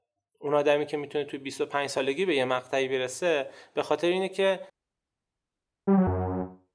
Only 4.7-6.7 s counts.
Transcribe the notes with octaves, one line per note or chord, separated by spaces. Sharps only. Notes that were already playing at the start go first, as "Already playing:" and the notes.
G3
F#3
F#2